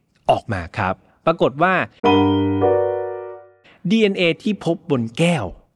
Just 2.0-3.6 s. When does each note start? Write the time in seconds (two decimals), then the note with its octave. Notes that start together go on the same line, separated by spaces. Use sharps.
2.03 G2 A#4 F#5 B5 D#7 G7
2.61 F#4 A#4 B4 D5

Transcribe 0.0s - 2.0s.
ออกมาครับ ปรากฏว่า